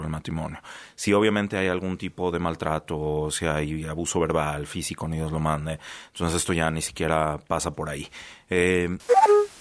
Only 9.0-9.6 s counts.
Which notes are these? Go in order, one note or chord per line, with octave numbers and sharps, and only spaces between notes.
B4
G5
A5
G#4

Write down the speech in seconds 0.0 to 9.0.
del matrimonio. Si obviamente hay algún tipo de maltrato, si hay abuso verbal, físico, ni Dios lo mande, entonces esto ya ni siquiera pasa por ahí. Eh,